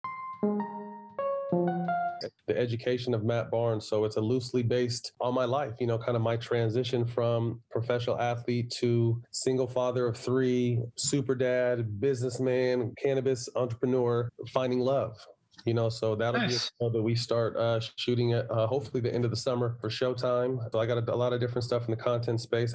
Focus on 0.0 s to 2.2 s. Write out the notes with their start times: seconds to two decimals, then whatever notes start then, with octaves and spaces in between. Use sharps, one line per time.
0.04 C6
0.43 G#3
0.60 A#5
1.19 C#5
1.52 F3
1.68 F#5
1.88 F5